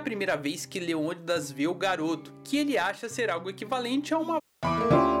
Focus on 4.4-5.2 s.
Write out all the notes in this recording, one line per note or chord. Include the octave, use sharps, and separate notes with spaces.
E2 E5 B5 D6 D7
A3 A#3
D2 C#4 E4 F4 G4 D5 C6